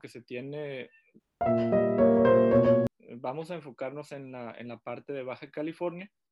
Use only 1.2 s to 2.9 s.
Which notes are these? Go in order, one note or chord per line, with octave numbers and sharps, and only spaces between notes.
F5
A#2 E5
G3 D#5
A#3 C#5
C#5
A#2 C5
B2 C#5
C#5